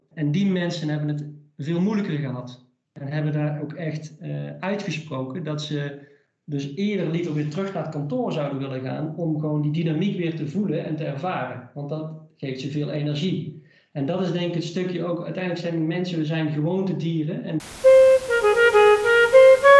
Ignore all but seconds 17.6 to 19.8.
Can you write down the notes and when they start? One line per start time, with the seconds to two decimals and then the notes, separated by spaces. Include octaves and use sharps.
17.83 C5
18.28 A#4
18.42 G#4
18.54 A#4
18.72 G#4
19.03 A#4
19.32 C5
19.62 C#5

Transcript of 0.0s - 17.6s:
En die mensen hebben het veel moeilijker gehad. En hebben daar ook echt uh, uitgesproken dat ze dus eerder liever weer terug naar het kantoor zouden willen gaan om gewoon die dynamiek weer te voelen en te ervaren. Want dat geeft ze veel energie. En dat is denk ik het stukje ook, uiteindelijk zijn mensen, we zijn gewoontedieren en